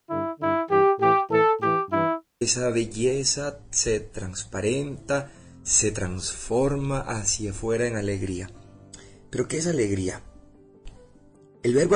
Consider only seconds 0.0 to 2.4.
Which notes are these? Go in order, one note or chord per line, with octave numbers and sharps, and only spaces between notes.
G2 D3 E4
G2 D3 E4
G2 E3 G4
A2 E3 G4
A2 E3 A4
A2 E3 G4
G2 E3 E4